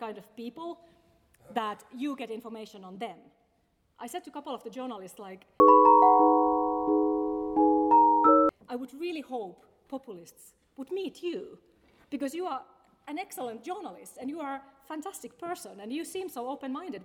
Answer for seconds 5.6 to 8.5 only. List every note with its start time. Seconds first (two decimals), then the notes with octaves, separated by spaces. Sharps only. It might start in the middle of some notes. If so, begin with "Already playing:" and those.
Already playing: D#4 G#4 B4 C#6
5.68 B5
5.85 A#5
6.02 F#5
6.20 D#4 G#4 B4
6.87 D#4 G#4 B4
7.56 D#4 G#4 B4 G#5
7.91 A#5
8.24 D#4 A#4 C#5 E6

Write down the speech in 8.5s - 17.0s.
i would really hope populists would meet you because you are an excellent journalist and you are a fantastic person and you seem so open-minded.